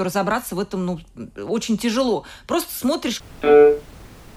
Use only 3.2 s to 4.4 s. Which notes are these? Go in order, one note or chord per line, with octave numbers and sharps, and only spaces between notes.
D3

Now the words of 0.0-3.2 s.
разобраться в этом ну, очень тяжело. Просто смотришь,